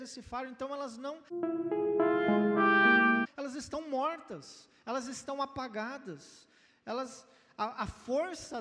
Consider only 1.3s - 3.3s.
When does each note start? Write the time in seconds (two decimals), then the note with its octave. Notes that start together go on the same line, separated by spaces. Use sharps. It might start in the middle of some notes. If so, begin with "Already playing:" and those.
Already playing: F4
1.43 E4
1.72 G#4
2.00 E4 F4
2.28 G#3
2.57 E4 G4
2.85 A#3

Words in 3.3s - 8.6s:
elas estão mortas, elas estão apagadas, elas a, a força